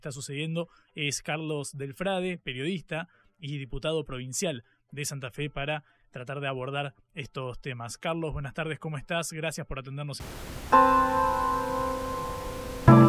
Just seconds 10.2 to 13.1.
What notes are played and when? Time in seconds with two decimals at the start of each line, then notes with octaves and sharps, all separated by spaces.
10.72 C4 B4 A5
12.88 C3 G3 A3 E4 D5